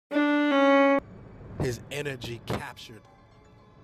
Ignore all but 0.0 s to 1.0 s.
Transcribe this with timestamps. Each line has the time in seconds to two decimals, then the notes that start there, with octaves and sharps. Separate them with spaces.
0.12 D4
0.50 C#4